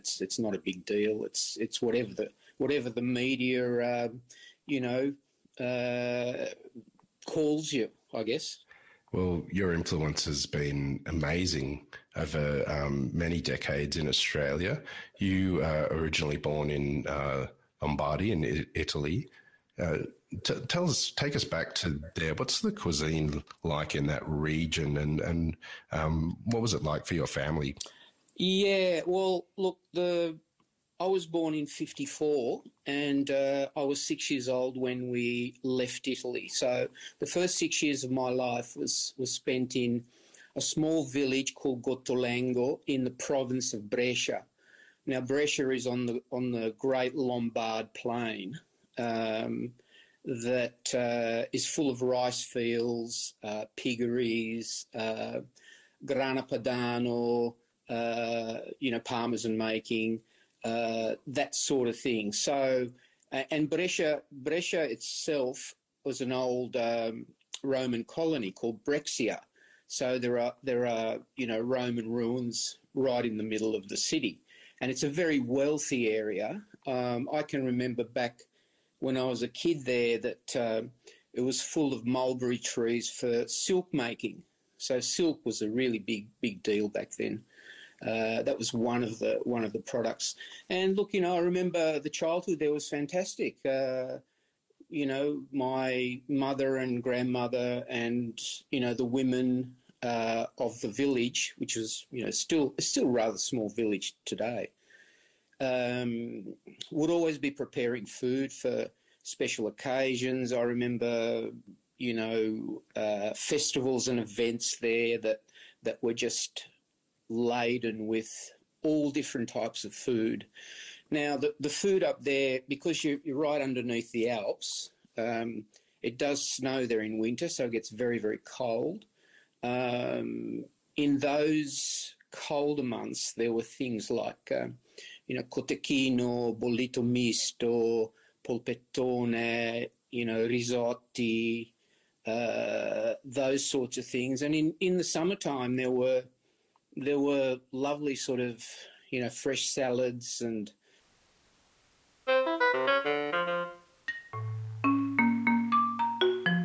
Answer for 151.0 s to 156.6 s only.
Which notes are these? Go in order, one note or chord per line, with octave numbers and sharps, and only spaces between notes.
C4
E4
B4
C3
C#4
D3
F3
F3
A#6
A2
C#4
A#3
A#3
D6
A#5
F#4
F3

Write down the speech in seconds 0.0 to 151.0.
It's it's not a big deal. It's it's whatever the whatever the media uh, you know uh, calls you, I guess. Well, your influence has been amazing over um, many decades in Australia. You are originally born in uh, Lombardy in Italy. Uh, t- tell us, take us back to there. What's the cuisine like in that region, and and um, what was it like for your family? Yeah, well, look, the I was born in 54 and uh, I was six years old when we left Italy. So the first six years of my life was, was spent in a small village called Gottolengo in the province of Brescia. Now, Brescia is on the, on the Great Lombard Plain um, that uh, is full of rice fields, uh, piggeries, uh, grana padano, uh, you know, parmesan making uh, that sort of thing. So, and Brescia, Brescia itself was an old um, Roman colony called Brixia. So there are there are you know Roman ruins right in the middle of the city, and it's a very wealthy area. Um, I can remember back when I was a kid there that uh, it was full of mulberry trees for silk making. So silk was a really big big deal back then. Uh, that was one of the one of the products. And look, you know, I remember the childhood there was fantastic. Uh, you know, my mother and grandmother, and you know, the women uh, of the village, which was you know still still rather small village today, um, would always be preparing food for special occasions. I remember, you know, uh, festivals and events there that that were just laden with all different types of food. Now, the, the food up there, because you, are right underneath the Alps, um, it does snow there in winter, so it gets very, very cold. Um, in those colder months, there were things like, uh, you know, cotechino, bollito misto, polpettone, you know, risotti, uh, those sorts of things. And in, in the summertime, there were there were lovely sort of you know fresh salads and